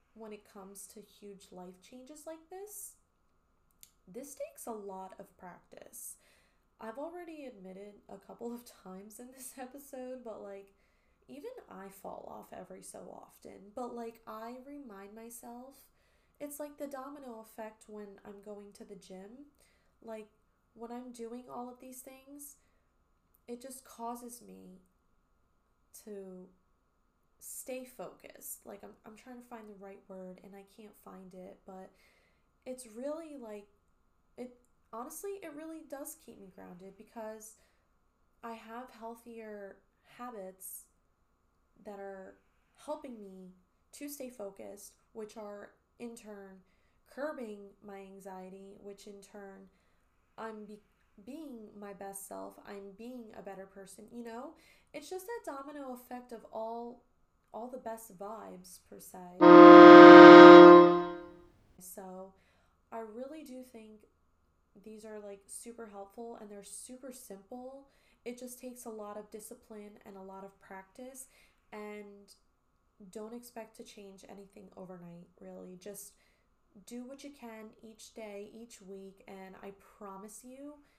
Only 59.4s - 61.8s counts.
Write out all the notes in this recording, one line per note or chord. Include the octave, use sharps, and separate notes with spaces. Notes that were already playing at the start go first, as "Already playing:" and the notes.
F3 D#4